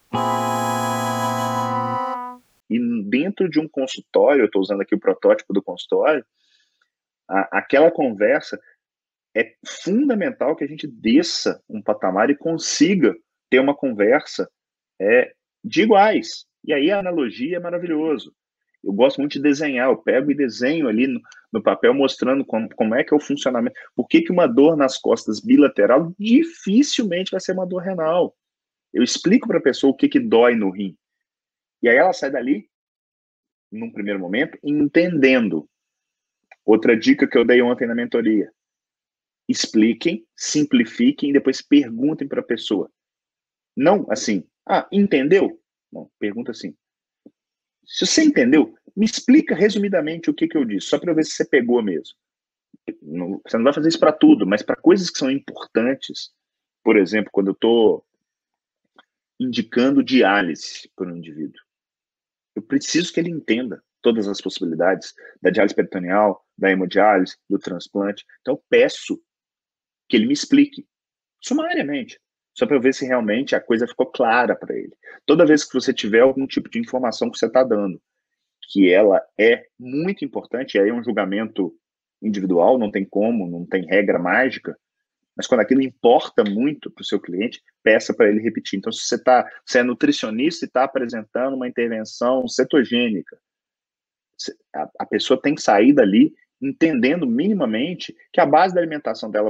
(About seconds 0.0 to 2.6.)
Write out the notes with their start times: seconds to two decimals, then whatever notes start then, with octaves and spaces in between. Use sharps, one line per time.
0.14 A#2 B3 C4 E4 G#4 G#5 B5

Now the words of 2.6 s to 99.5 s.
E dentro de um consultório, eu estou usando aqui o protótipo do consultório, a, aquela conversa é fundamental que a gente desça um patamar e consiga ter uma conversa é, de iguais. E aí a analogia é maravilhoso. Eu gosto muito de desenhar, eu pego e desenho ali no, no papel mostrando como, como, é que é o funcionamento. Por que, que uma dor nas costas bilateral dificilmente vai ser uma dor renal? Eu explico para a pessoa o que, que dói no rim. E aí ela sai dali, num primeiro momento, entendendo. Outra dica que eu dei ontem na mentoria. Expliquem, simplifiquem e depois perguntem para a pessoa. Não assim, ah, entendeu? Não, pergunta assim. Se você entendeu, me explica resumidamente o que, que eu disse, só para eu ver se você pegou mesmo. você não vai fazer isso para tudo, mas para coisas que são importantes, por exemplo, quando eu estou indicando diálise para um indivíduo. Eu preciso que ele entenda todas as possibilidades da diálise peritoneal, da hemodiálise, do transplante. Então, eu peço que ele me explique, sumariamente, só para eu ver se realmente a coisa ficou clara para ele. Toda vez que você tiver algum tipo de informação que você está dando, que ela é muito importante, aí é um julgamento individual, não tem como, não tem regra mágica, mas quando aquilo importa muito para o seu cliente, peça para ele repetir. Então, se você, tá, você é nutricionista e está apresentando uma intervenção cetogênica, a, a pessoa tem que sair dali entendendo minimamente que a base da alimentação dela